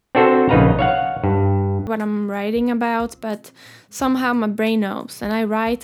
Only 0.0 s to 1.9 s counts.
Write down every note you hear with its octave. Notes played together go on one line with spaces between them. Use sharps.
C4 D4 F#4 A4 C5
A#1 C#3 D#4 B4 F5 A#5
C#5 F5 F#5
G2